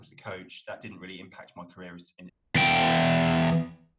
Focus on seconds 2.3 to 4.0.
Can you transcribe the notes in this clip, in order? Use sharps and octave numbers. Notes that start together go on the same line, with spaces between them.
E2 G5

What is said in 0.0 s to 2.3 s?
was the coach, that didn't really impact my career in,